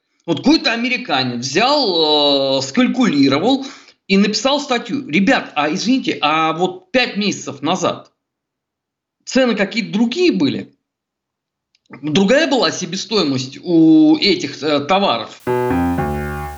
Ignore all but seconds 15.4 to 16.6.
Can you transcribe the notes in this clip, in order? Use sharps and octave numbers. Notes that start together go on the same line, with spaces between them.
B2
F2
D2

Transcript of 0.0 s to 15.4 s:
вот какой-то американец взял, скалькулировал и написал статью. Ребят, а извините, а вот пять месяцев назад цены какие-то другие были. Другая была себестоимость у этих э, товаров.